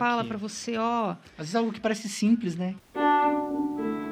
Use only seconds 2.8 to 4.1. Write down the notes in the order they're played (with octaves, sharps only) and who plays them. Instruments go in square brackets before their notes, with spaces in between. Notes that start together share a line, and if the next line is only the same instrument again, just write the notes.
[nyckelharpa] D4 [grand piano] F#4
[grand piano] D4
D4
[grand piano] A3 [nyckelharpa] E4